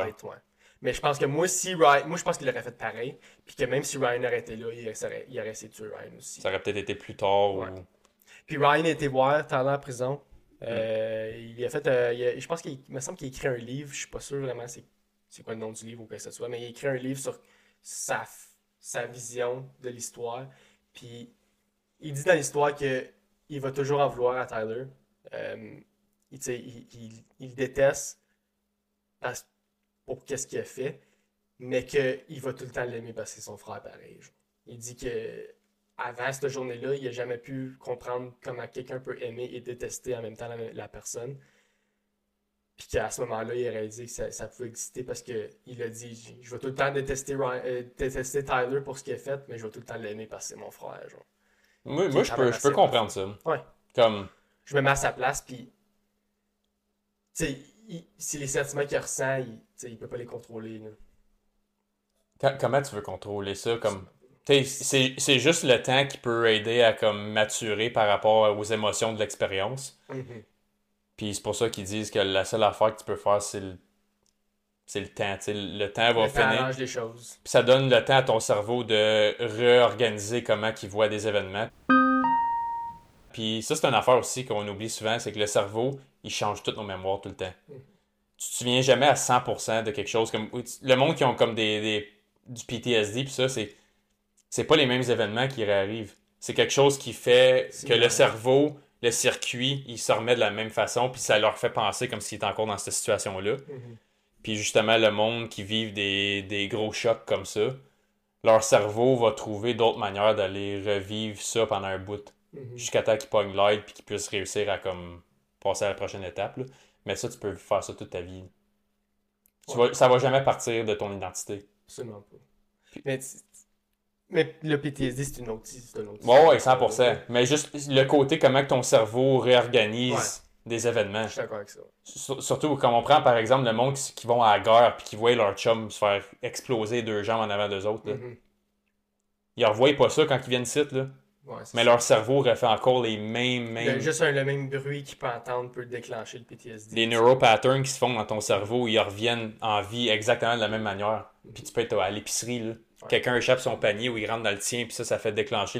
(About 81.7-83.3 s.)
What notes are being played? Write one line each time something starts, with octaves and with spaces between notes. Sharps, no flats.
C4 D#6 G6
A#5